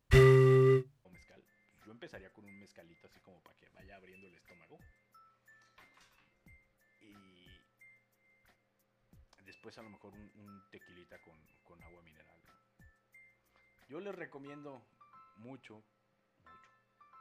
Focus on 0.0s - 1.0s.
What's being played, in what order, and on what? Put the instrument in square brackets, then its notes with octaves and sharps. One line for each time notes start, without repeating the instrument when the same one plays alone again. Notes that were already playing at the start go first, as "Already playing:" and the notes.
[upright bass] C3 [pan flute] G4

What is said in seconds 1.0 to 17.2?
o mezcal. Yo empezaría con un mezcalito así como para que vaya abriendo el estómago. Y después a lo mejor un, tequilita con, con agua mineral. Yo les recomiendo mucho, mucho,